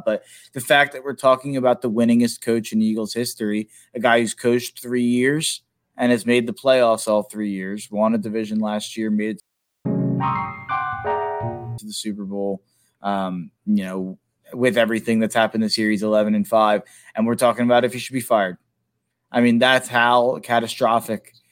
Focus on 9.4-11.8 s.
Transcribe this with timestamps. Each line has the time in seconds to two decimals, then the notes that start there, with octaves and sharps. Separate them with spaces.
9.85 C3 D#3 F#3 G#3 A3 C#4
10.20 G5 A#5 C6 C#6 D#6 E6
10.35 C7
10.69 F#5 G5 C6 D6 F#6
11.05 G#4 D5 E5 F#5 G5 A#5
11.43 A#2